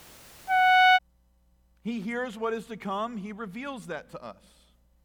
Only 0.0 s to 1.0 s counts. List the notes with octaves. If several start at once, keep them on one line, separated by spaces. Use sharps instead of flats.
F#5